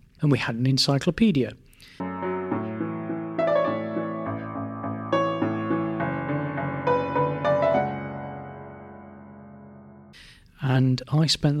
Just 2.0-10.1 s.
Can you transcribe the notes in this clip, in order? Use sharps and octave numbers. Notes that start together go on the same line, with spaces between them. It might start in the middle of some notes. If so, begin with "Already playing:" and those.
Already playing: F#2 A3
F#3
A2
E3
E3
E3 E5
D5
C#5
A2 D5
E3
A1
A1
A1
E3 C#5
A2
E3
F#1
D3
F#1
F#1 B4
D3 B4
F#1 D5
E5
C#2 F#5